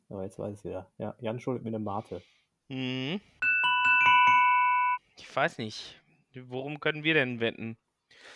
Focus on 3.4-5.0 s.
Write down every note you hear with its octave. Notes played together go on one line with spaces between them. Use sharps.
F#6 E7
B5 F#7
F#6 E7
D7
B5 C#7
B5 C#7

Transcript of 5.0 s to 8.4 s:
ich weiß nicht. Worum können wir denn wetten?